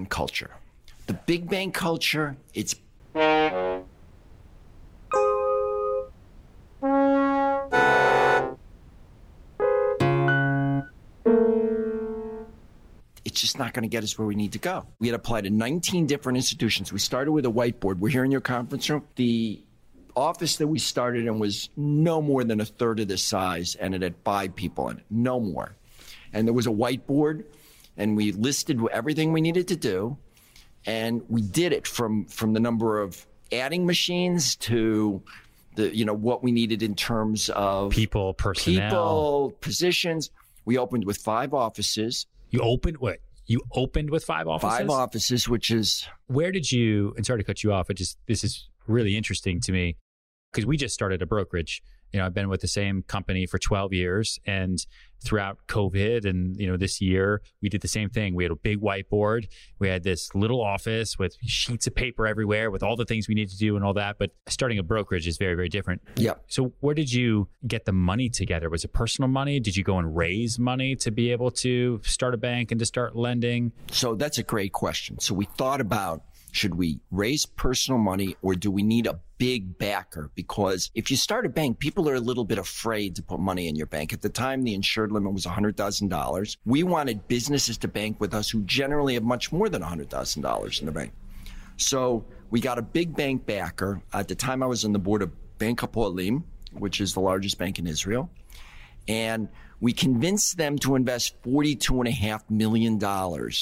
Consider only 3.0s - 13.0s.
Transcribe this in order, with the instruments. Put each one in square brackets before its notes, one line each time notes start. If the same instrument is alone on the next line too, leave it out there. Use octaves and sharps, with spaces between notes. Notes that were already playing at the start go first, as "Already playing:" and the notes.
[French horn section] D#3
F#2
[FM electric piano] G#4 C5 D#6
[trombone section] C#4
[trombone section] C#2 C3 [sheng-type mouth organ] A4 B4 F#5
[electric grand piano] G#4 B4 C5
[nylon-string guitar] C#3 [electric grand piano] F4
[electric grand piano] F#6
[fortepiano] A3 A#3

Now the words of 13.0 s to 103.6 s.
it's just not going to get us where we need to go. We had applied to 19 different institutions. We started with a whiteboard. We're here in your conference room. The office that we started in was no more than a third of this size and it had five people in it, no more. And there was a whiteboard and we listed everything we needed to do. And we did it from, from the number of adding machines to the, you know, what we needed in terms of people, personnel, people, positions. We opened with five offices. You opened what? You opened with five offices? Five offices, which is. Where did you, and sorry to cut you off, it just, this is really interesting to me because we just started a brokerage. You know, I've been with the same company for 12 years and throughout COVID and, you know, this year we did the same thing. We had a big whiteboard. We had this little office with sheets of paper everywhere with all the things we need to do and all that. But starting a brokerage is very, very different. Yeah. So where did you get the money together? Was it personal money? Did you go and raise money to be able to start a bank and to start lending? So that's a great question. So we thought about should we raise personal money or do we need a big backer? Because if you start a bank, people are a little bit afraid to put money in your bank. At the time, the insured limit was $100,000. We wanted businesses to bank with us who generally have much more than $100,000 in the bank. So we got a big bank backer. At the time, I was on the board of Bank Hapoalim, which is the largest bank in Israel. And we convinced them to invest $42.5 million